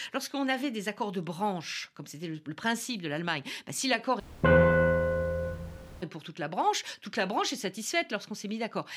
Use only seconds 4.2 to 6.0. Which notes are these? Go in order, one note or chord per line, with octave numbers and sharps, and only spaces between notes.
E2 C5 F#6